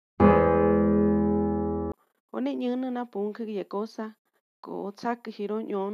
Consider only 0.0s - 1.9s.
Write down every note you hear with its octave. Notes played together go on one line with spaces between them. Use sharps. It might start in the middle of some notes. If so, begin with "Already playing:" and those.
E2 G#3 C5